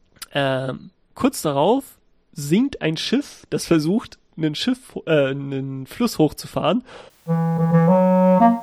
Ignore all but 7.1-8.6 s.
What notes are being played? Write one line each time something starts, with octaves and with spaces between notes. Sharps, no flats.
E3
E3
E3
F#3
A#3